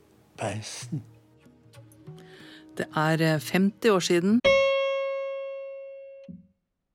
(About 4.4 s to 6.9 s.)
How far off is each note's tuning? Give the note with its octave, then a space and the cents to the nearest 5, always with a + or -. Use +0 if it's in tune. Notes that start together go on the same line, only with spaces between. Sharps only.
C#5 -30